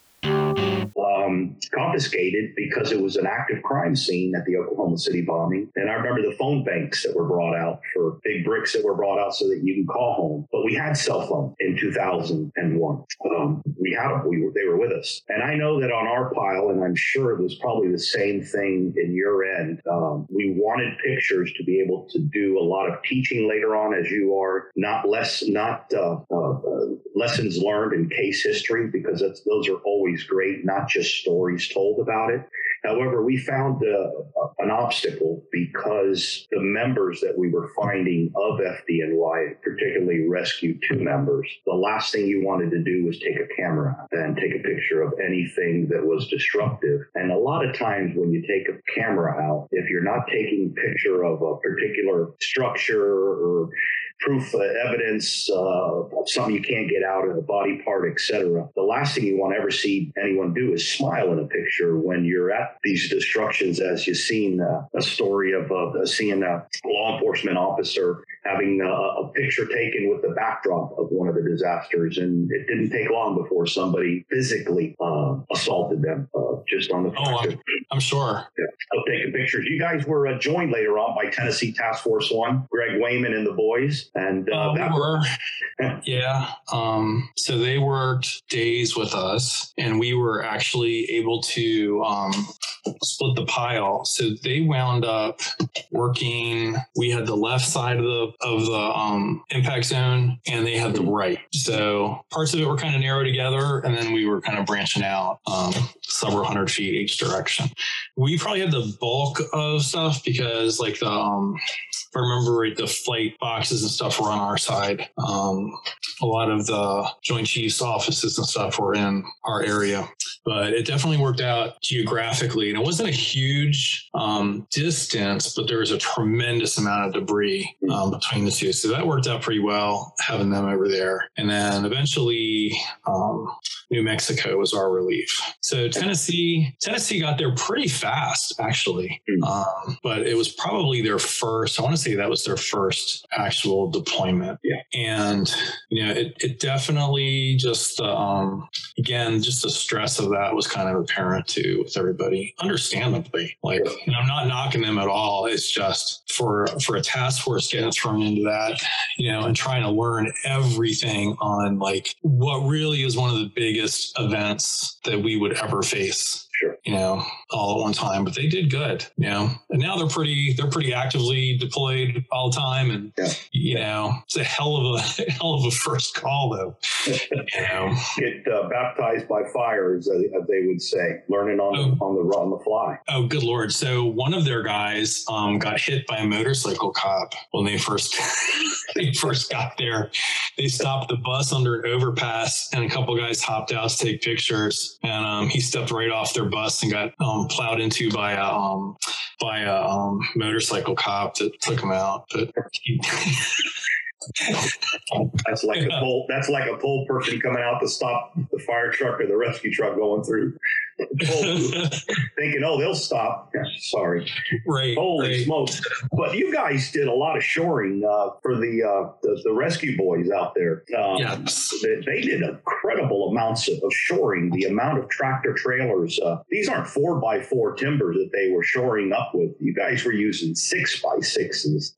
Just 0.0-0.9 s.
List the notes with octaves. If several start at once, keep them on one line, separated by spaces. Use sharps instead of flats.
D2 G4
G#2 F#3